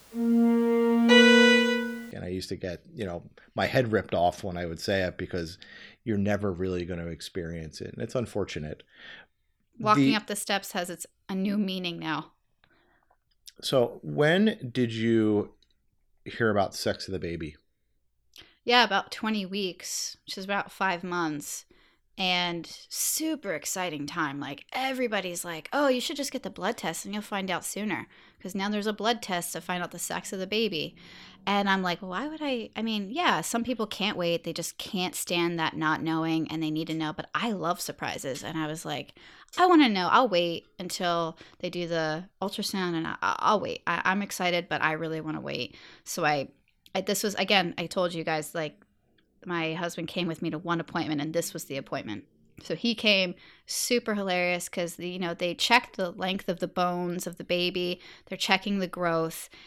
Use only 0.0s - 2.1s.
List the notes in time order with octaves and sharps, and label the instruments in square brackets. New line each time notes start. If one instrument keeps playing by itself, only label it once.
[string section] A#3
[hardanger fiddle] B4